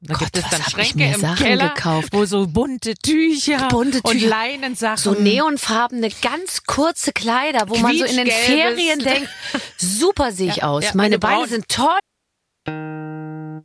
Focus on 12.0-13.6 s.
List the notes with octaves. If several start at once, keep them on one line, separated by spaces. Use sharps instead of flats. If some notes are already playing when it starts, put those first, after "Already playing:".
D#3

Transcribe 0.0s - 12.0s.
Da Gott, gibt es dann Schränke mir im Sachen Keller, gekauft? wo so bunte Tücher, Bunte und Tücher. Leinensachen. So neonfarbene, ganz kurze Kleider, wo man so in den. Ferien denkt, super sehe ich aus. ja, Meine Beine braun- sind toll.